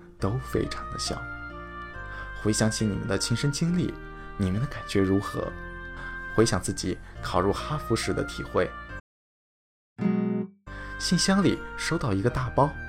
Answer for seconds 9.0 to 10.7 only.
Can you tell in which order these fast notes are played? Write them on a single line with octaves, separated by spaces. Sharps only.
B2 G#3 F#3